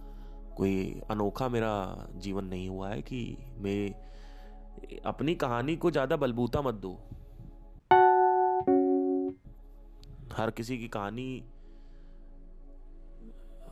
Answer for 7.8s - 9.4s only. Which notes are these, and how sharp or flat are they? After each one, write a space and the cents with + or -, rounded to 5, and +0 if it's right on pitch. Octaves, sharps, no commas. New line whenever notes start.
F#4 +0 F#5 +0 A5 +0
C#4 +0 F#4 +0